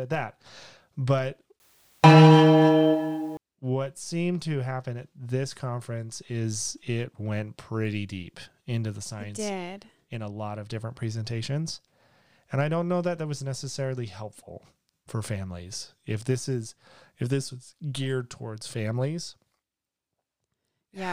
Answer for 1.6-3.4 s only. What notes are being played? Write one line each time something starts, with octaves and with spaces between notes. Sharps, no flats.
D#3